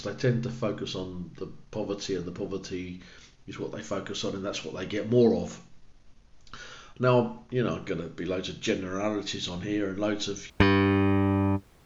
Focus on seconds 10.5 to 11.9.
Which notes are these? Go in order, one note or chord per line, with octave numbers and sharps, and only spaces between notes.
G2